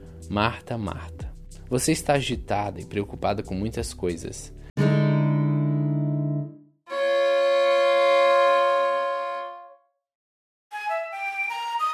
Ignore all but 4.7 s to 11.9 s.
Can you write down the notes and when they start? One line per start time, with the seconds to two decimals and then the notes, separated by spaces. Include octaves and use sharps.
4.77 D3 G#3 D#4 E4
6.89 F4 C#5
10.71 G#5
10.89 E5
11.12 G5
11.49 A#5
11.79 D#6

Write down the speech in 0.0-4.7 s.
Marta, Marta, você está agitada e preocupada com muitas coisas,